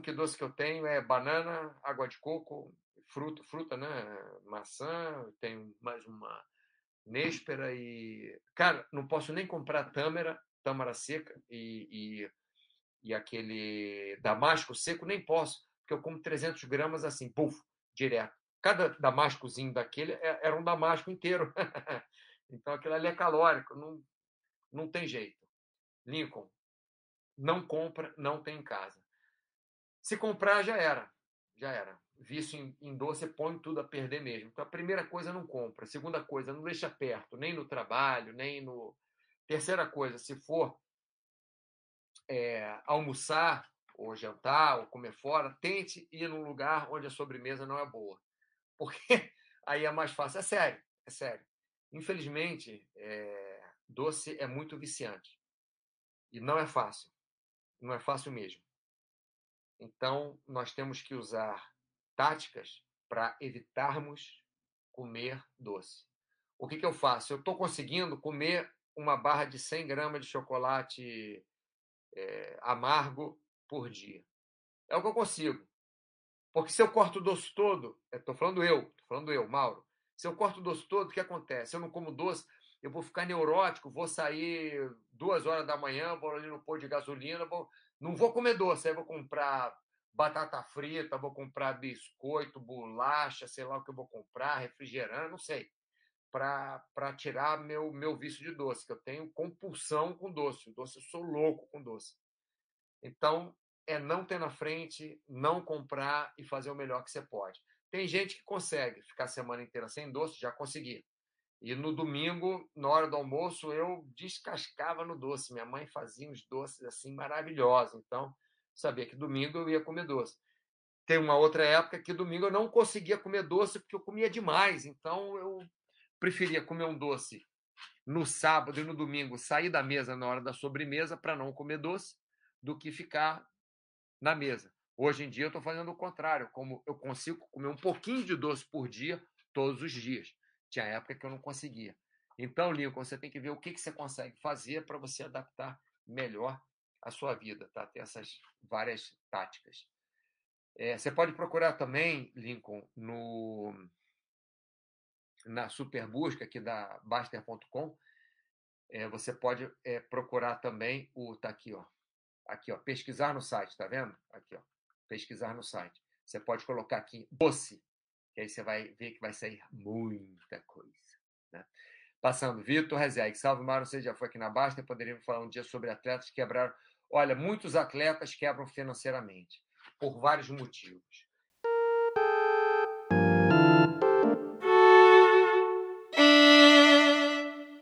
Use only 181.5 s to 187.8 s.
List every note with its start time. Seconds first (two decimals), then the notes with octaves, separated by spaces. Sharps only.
181.64 A#4
182.16 G#4 A4 G5
183.11 G2 F3 A#3 G#5
183.51 D3 E3 E4 F4 A5 F6
184.02 G4 A4 C5
184.23 A3 A#3 D4
184.65 F#4 A4
186.15 D4 E5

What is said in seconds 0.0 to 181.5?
que doce que eu tenho é banana, água de coco, fruta, fruta, né? Maçã, tem mais uma néspera e. Cara, não posso nem comprar tâmara, tâmara seca e, e, e, aquele damasco seco, nem posso, porque eu como 300 gramas assim, puf, direto. Cada damascozinho daquele é, era um damasco inteiro. então aquilo ali é calórico, não, não tem jeito. Lincoln, não compra, não tem em casa. Se comprar, já era. Já era vício em, em doce põe tudo a perder mesmo. Então, a primeira coisa, não compra. A segunda coisa, não deixa perto, nem no trabalho, nem no. Terceira coisa, se for é, almoçar, ou jantar, ou comer fora, tente ir num lugar onde a sobremesa não é boa. Porque aí é mais fácil. É sério, é sério. Infelizmente, é, doce é muito viciante. E não é fácil. Não é fácil mesmo. Então, nós temos que usar táticas para evitarmos comer doce. O que, que eu faço? Eu estou conseguindo comer uma barra de 100 gramas de chocolate é, amargo por dia. É o que eu consigo. Porque se eu corto o doce todo, estou falando eu, estou falando eu, Mauro. Se eu corto o doce todo, o que acontece? Eu não como doce, eu vou ficar neurótico, vou sair duas horas da manhã, vou ali no pôr de gasolina, vou... não vou comer doce, aí vou comprar batata frita, vou comprar biscoito, bolacha, sei lá o que eu vou comprar, refrigerante, não sei, para tirar meu, meu vício de doce, que eu tenho compulsão com doce. Doce, eu sou louco com doce. Então, é não ter na frente, não comprar e fazer o melhor que você pode. Tem gente que consegue ficar a semana inteira sem doce, já consegui. E no domingo, na hora do almoço, eu descascava no doce. Minha mãe fazia uns doces assim maravilhosos. Então, sabia que domingo eu ia comer doce. tem uma outra época que domingo eu não conseguia comer doce porque eu comia demais. Então eu preferia comer um doce no sábado e no domingo, sair da mesa na hora da sobremesa para não comer doce, do que ficar na mesa. Hoje em dia eu estou fazendo o contrário, como eu consigo comer um pouquinho de doce por dia, todos os dias. Tinha época que eu não conseguia. Então, Lincoln, você tem que ver o que, que você consegue fazer para você adaptar melhor a sua vida, tá? Ter essas várias táticas. É, você pode procurar também, Lincoln, no na super busca aqui da Baster.com. É, você pode é, procurar também o tá aqui, ó, aqui, ó, pesquisar no site, tá vendo? Aqui, ó, pesquisar no site. Você pode colocar aqui doce, que aí você vai ver que vai sair muita coisa, né? Passando, Vitor Rezeg, salve Mário, você já foi aqui na Basta, poderíamos falar um dia sobre atletas que quebraram. Olha, muitos atletas quebram financeiramente, por vários motivos.